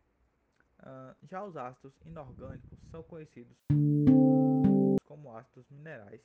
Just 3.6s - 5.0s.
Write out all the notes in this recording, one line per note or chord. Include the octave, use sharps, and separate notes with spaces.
D3
C4
G3